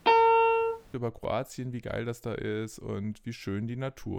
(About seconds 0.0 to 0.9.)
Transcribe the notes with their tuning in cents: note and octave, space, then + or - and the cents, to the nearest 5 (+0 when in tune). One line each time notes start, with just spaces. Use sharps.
A#4 -40